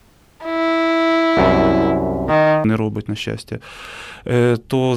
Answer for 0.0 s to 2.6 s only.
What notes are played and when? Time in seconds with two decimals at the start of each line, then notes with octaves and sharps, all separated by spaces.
0.46 E4
1.37 C2 F#2
2.29 D#3